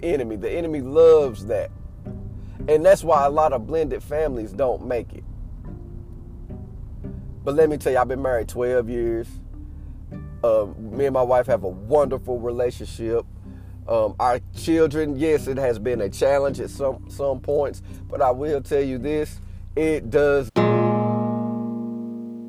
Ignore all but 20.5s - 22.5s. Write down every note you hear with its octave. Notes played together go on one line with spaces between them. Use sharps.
A#2 G#3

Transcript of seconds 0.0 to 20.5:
enemy. The enemy loves that. And that's why a lot of blended families don't make it. But let me tell you, I've been married 12 years. Uh, me and my wife have a wonderful relationship. Um, our children, yes, it has been a challenge at some some points, but I will tell you this: it does